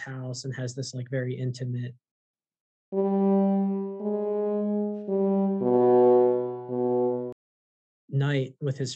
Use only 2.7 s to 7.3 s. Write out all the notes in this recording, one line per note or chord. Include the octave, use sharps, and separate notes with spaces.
G3
G#3
G3
B2
B2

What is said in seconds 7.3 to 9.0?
night with his